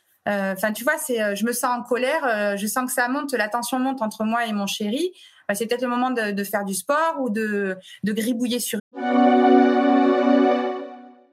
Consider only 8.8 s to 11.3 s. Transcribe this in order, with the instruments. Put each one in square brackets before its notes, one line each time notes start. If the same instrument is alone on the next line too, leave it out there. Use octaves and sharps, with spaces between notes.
[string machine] B3 C#4 F#4 D5 F#5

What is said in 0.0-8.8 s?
enfin, tu vois, c'est je me sens en colère. je sens que ça monte, la tension monte entre moi et mon chéri. Bah, c'est peut-être le moment de, de, faire du sport ou de, de gribouiller sur